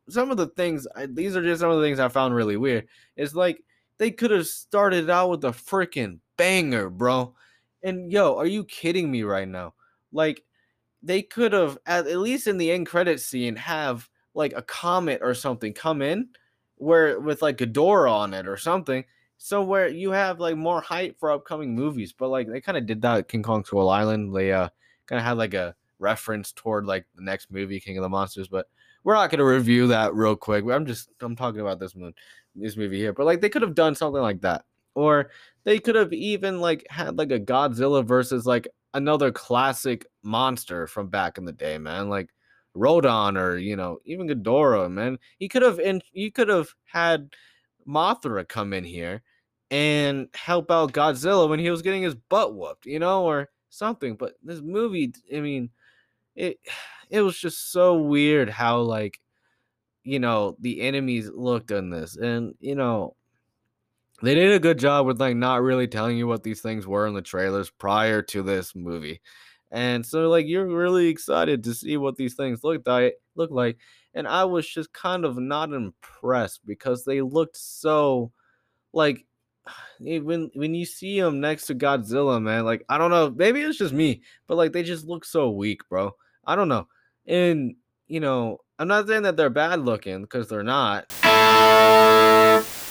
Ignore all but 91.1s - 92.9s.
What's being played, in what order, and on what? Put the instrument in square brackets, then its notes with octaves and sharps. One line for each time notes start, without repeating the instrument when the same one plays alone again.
[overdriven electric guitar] A3 E4